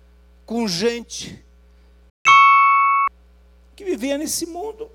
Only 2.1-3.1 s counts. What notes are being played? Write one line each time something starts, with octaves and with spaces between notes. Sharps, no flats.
C#6 E6 C#7 E7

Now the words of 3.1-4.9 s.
que vivia nesse mundo,